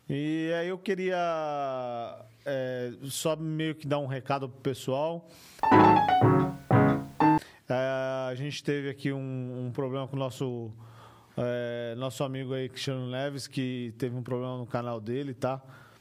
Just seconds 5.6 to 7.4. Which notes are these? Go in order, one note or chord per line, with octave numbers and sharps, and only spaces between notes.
A5
G#2 D#3 F#3 A3 B5
G#5
A5
G#5
F#5
D#2 C#3 F#3
E2 C#3 G#3
D#3 A5